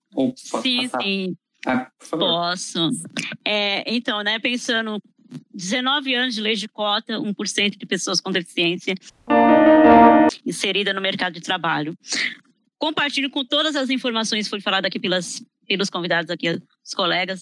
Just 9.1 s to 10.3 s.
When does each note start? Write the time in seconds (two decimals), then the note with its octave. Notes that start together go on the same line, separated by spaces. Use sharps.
9.30 A#3 D4
9.49 D#4
9.66 D#4
9.84 A#3 D4
10.02 D#4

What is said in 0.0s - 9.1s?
Ou sim, passar? sim. Ah, Posso. É, então, né, pensando 19 anos de lei de cota, 1% de pessoas com deficiência